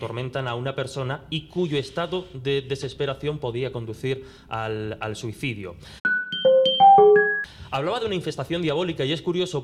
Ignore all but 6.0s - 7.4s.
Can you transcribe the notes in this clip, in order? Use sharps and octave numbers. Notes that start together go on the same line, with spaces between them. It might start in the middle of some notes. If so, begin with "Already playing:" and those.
F#6
G7
C5
G7
G5
G#4
G#6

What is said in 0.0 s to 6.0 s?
atormentan a una persona y cuyo estado de desesperación podía conducir al, al suicidio.